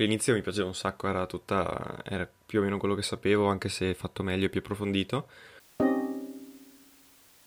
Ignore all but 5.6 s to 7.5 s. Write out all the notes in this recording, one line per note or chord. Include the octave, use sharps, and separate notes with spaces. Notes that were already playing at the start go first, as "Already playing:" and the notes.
C4 C#4 D#4 G4 D#5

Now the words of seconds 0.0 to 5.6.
all'inizio mi piaceva un sacco, era tutta era più o meno quello che sapevo, anche se fatto meglio e più approfondito,